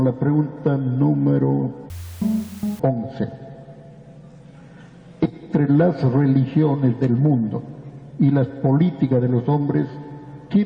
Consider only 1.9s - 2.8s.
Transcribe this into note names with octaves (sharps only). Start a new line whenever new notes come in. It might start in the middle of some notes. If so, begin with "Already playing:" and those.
Already playing: F2
G3 A3
G#3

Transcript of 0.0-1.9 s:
la pregunta número